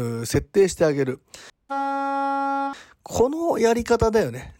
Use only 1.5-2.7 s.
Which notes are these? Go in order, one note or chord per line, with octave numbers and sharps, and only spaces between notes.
C#4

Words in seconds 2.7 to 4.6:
このやり方だよね。